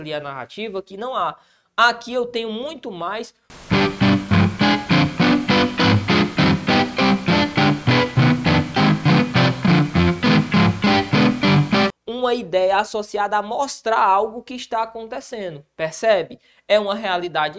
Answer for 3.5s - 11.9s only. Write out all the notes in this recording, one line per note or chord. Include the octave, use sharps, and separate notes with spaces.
F2 D3 G3 D4 G4
B2 G3 D4
G2 F3 G#3
G#3 D4 G#4
F2 D3 F3 C4
F3 B3 D4
G3 B3 D4 F4 B4
G#2 F3 C4 D#4 B4
F3 G#3 D4 F4 G#4
F2 D#3 G3 C4 D#4
G3 B3 D#4 G4
G3 C4 G4 C5
F3 G#3 D4
D3 G#3 D4 G4
B2 B3 D4 G#4 B4
C3 D#3 B3
F2 D#3 B3 D4
D#3 G#3 C4 G4
D3 F3 G#3 B3
C3 F3 C4 G4 D5
G#3
D3 F3
F2 D3 F3
D#3 G#3 B3
G#2 F3 G#3
G#3 D4 G4
D3 G#3 B3 D4
D3 G3 D4
G#3 C4 G4 D5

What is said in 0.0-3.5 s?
ali a narrativa, que não há. Aqui eu tenho muito mais